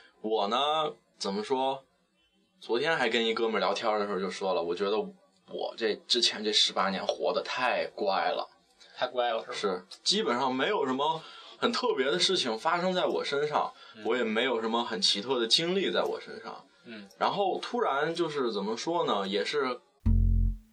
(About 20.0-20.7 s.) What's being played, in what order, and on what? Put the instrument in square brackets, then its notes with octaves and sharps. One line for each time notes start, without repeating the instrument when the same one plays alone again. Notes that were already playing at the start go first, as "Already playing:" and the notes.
[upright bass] F1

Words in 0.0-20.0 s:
我呢怎么说？昨天还跟一哥们儿聊天的时候就说了，我觉得我这之前这十八年活得太乖了，太乖了是吧？是基本上没有什么很特别的事情发生在我身上，我也没有什么很奇特的经历在我身上。嗯，然后突然就是怎么说呢，也是